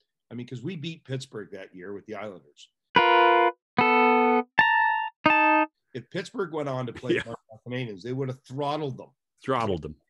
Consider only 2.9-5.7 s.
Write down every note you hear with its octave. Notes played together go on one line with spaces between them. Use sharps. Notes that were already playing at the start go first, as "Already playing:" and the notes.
F4 A#4 B4
B3 A4
A5 A#5
D#4 A5